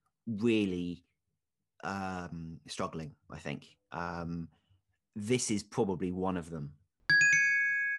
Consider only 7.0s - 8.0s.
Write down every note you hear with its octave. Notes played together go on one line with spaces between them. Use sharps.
G#6
D#7
C#7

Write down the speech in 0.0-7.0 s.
really um, struggling. I think um, this is probably one of them.